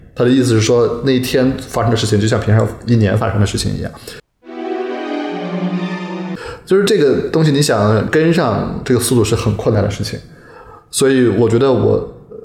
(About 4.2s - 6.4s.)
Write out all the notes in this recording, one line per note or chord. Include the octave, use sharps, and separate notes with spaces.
B3 E4 F#4 G4
D4 G#4 D#5 F#5 G5
F3 F#3 F4 D5
A5 A#5 C6 D6 D#6 A6
E3 F#3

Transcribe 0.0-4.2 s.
他的意思是说，那一天发生的事情就像平常一年发生的事情一样。